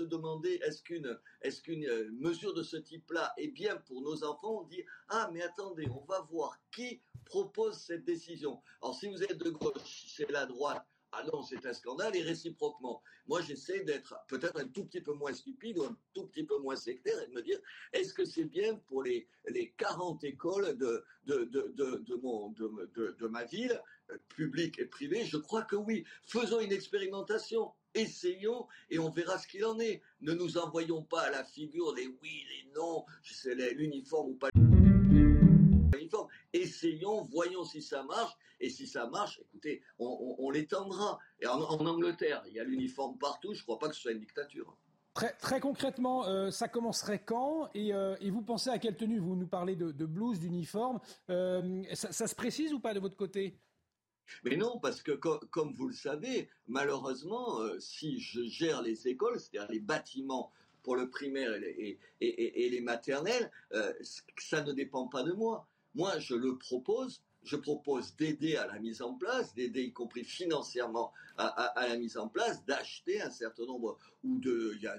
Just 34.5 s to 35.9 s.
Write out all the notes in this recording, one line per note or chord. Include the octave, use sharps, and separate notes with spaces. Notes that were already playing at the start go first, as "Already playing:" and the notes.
G2 A#2 D#3
C2 F2 F#3
A#1 D3 G3
D#1 D2 A#2 D3
D#3 E3 G3
D#2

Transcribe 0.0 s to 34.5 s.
demander est-ce qu'une est-ce qu'une euh, mesure de ce type-là est bien pour nos enfants, on dit ah mais attendez, on va voir qui propose cette décision. Alors si vous êtes de gauche, c'est la droite. Ah non, c'est un scandale et réciproquement. Moi, j'essaie d'être peut-être un tout petit peu moins stupide ou un tout petit peu moins sectaire et de me dire est-ce que c'est bien pour les, les 40 écoles de, de, de, ma ville, euh, publiques et privées Je crois que oui. Faisons une expérimentation essayons et on verra ce qu'il en est. Ne nous envoyons pas à la figure les oui, les non, c'est l'uniforme ou pas